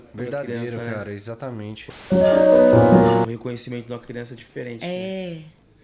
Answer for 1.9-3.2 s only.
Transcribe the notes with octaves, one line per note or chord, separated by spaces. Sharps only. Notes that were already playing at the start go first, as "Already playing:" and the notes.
F#3 C#5
D#5
D#4 D5
C#5
B3 C#5
A#2 C5
F#3 A#4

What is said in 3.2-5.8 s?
O reconhecimento de uma criança é diferente. né? É,